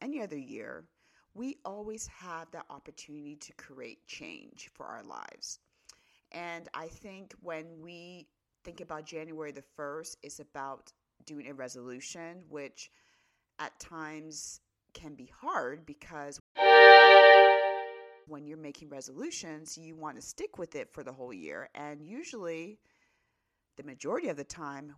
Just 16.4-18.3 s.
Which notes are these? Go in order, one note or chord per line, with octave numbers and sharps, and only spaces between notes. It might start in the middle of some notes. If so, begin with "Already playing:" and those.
G4 A#4 D5 G5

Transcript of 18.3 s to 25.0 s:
when you're making resolutions, you want to stick with it for the whole year. And usually, the majority of the time,